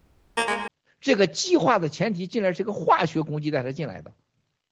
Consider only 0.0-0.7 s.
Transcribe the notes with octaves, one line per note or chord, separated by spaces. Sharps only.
A#3
G#3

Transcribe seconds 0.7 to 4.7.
这个激化的前提进来是个化学攻击带它进来的，